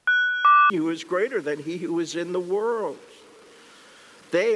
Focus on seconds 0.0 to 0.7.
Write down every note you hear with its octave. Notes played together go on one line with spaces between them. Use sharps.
F#6
D6